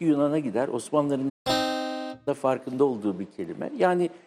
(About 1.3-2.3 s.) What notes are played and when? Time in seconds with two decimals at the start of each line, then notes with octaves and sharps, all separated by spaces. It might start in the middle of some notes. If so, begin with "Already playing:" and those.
1.46 C4 D#4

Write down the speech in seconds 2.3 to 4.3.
da farkında olduğu bir kelime. Yani